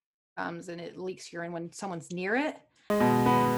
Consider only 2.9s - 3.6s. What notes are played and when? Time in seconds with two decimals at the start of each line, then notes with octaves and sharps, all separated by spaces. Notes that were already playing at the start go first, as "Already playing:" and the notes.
Already playing: G#3 D#5
3.00 B2
3.26 B3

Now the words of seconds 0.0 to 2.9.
comes and it leaks urine when someone's near it.